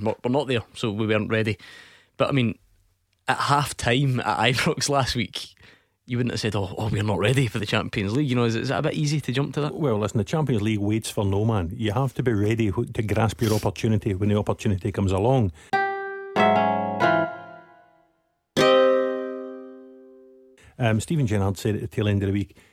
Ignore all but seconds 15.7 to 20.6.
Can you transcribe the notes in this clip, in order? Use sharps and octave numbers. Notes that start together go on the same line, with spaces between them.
G4
G#2 F#3 E5
C#4
E3 F4 B4
C4 G4 D#5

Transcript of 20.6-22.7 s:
Um, Steven Gerrard said it at the tail end of the week